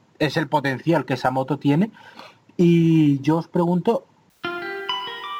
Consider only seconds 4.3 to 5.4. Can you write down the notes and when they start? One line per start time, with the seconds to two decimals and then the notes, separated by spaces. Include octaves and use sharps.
4.45 F4
4.62 G4
4.89 B5
5.07 A#4
5.24 D6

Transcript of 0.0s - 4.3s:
es el potencial que esa moto tiene. Y yo os pregunto,